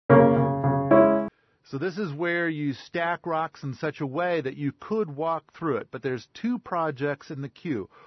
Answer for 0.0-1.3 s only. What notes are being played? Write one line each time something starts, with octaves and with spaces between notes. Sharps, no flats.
C#3 A#3 C#4
C#3
C#3
G#3 C#4 E4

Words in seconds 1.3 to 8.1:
So this is where you stack rocks in such a way that you could walk through it. But there's two projects in the queue.